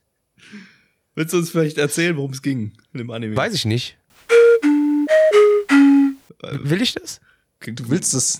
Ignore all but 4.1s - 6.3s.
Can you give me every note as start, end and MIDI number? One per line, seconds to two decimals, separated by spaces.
4.30 4.55 70
4.63 5.05 62
5.08 5.31 75
5.32 5.57 68
5.70 6.05 61